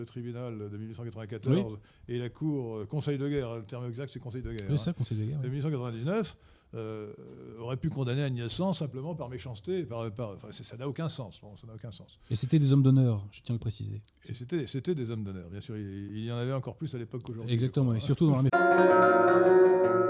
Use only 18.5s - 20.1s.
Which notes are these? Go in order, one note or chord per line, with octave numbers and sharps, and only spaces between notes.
F#3 F4
F#3
D#4
A#2
F4
A#2
F#3 F#4
F#3
F#3
A#2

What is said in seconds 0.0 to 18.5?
tribunal de 1894 et la cour conseil de guerre, le terme exact c'est conseil de guerre, hein, ça, conseil de guerre. de oui. 1899, euh, auraient pu condamner un innocent simplement par méchanceté. Par, par- enfin, ça n'a aucun sens. Bon, ça n'a aucun sens. Et c'était des hommes d'honneur, je tiens à le préciser. Et c'était, c'était des hommes d'honneur, bien sûr. Il, il y en avait encore plus à l'époque qu'aujourd'hui. Exactement, et surtout dans l'armée